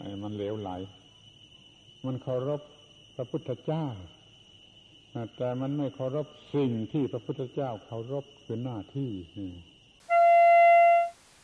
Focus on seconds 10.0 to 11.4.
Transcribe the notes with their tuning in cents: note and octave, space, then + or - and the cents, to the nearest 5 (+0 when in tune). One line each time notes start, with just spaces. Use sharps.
F5 -35